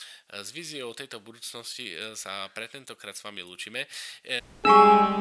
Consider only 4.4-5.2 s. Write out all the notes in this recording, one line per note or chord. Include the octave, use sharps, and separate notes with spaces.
G3 G#3 D4 G#4 F5 C#6 E6